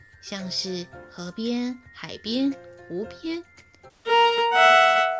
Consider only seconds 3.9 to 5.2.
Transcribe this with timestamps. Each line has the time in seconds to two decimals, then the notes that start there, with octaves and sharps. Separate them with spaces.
4.07 A#4 A#5
4.53 E5 F#5